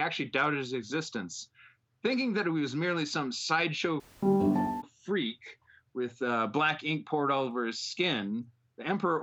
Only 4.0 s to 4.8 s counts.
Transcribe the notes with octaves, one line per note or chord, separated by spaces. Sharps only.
G3
G1
A5